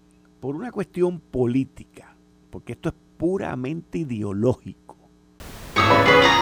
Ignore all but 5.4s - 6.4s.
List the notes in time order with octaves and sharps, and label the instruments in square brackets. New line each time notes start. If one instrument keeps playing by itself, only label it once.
[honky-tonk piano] G#1 A2 [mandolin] C#5 D#6 E6
[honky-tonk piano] C#3 B4 D5
[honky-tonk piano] E2 C#3 C#5 [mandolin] G#4 B4
[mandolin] F4 G#4 A#5